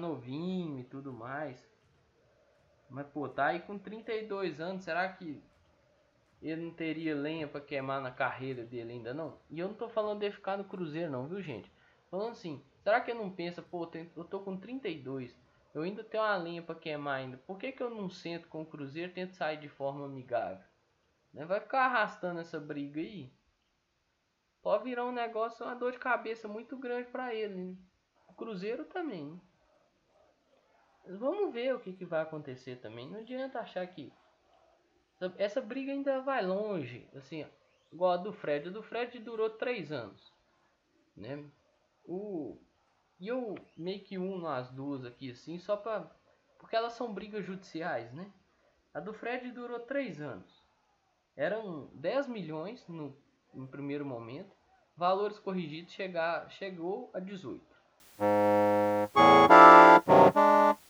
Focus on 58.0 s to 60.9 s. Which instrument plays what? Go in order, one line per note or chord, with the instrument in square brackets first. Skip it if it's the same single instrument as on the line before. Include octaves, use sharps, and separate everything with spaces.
[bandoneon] G#2
E2 A2 G#4 C#6
F3 D4 E4 G4 A4 F5
G2 C3 D#3 F#3
G#3 D4